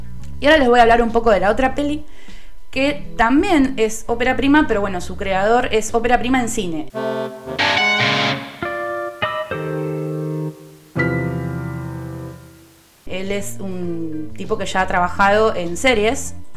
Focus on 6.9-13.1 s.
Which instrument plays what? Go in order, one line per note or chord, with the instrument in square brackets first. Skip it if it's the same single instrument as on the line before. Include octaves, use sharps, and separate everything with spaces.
[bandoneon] C3 A3
D#2 C3
[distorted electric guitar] G2 C3 [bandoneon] D4 G#5 A#5
[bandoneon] G#3 [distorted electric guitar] F#5
[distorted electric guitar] A#2 C#3
[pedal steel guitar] F4 D5
G#4 D#5 B5 D6 E6
D#3 G4 A4 C5
[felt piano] E2 C3 F3 B4 F6 B6